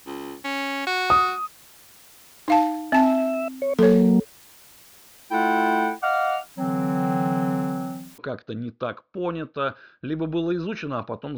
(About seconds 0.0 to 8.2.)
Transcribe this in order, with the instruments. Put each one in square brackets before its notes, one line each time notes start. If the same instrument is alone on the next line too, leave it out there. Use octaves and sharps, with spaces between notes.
[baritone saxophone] C#2
C#4
F#4
[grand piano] D#6
[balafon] D#4 F5 A5
[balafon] C4 A5 [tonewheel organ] E5
[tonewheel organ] C#5
[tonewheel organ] F#3 A#3 [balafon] A4 C#5
[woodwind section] A3 E4 F4 A4 F#5 G5
D#5 F5 F#5 D6 F6
D3 E3 F#3 C4